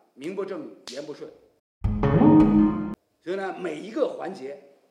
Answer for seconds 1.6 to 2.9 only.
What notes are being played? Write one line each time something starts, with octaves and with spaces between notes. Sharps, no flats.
G#2
C#3
D#4
G#3
F3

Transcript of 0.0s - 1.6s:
名不正言不顺，